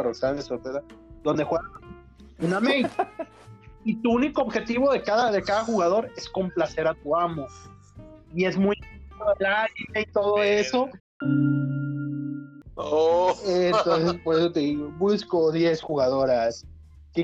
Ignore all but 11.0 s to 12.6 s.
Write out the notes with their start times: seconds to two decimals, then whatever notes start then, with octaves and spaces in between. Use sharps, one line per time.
11.20 C#3 C4 D4 F6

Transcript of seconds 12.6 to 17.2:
Oh. Entonces, por eso te digo, busco 10 jugadoras que